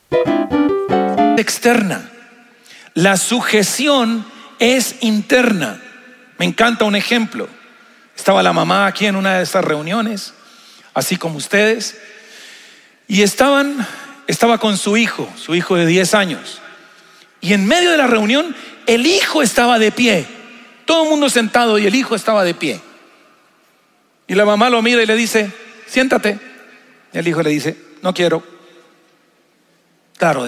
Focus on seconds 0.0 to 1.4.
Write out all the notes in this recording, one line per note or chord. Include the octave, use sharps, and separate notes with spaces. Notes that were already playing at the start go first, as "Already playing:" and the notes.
F4 A#4 B4 D#5 E5
G#3 C4 D4 E4 F4 E5
B3 C#4 D4 A#4
G4
G3 C#4 F#4 A4 C5 F#5
A3 D4 G#4 F5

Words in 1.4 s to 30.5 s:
externa, la sujeción es interna. Me encanta un ejemplo. Estaba la mamá aquí en una de estas reuniones, así como ustedes, y estaban, estaba con su hijo, su hijo de 10 años. Y en medio de la reunión, el hijo estaba de pie, todo el mundo sentado y el hijo estaba de pie. Y la mamá lo mira y le dice, siéntate. Y el hijo le dice, no quiero. Claro,